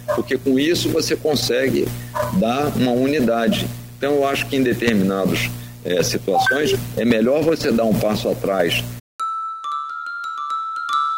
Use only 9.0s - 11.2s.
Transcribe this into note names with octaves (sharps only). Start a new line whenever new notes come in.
E6
D6
E6
F6
F6
E6
D6
E6
F6
D6
E6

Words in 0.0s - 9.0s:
porque com isso você consegue dar uma unidade. Então, eu acho que em determinadas é, situações é melhor você dar um passo atrás,